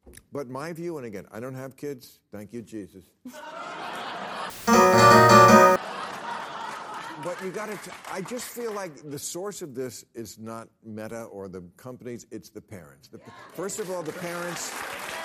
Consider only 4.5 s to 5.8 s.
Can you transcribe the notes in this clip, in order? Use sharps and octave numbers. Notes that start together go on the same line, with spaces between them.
A#3
F#3 B3
A#2
D4 F4
A#2 D#4 F#4
F#3 D4 F4
F#3 B3 D#4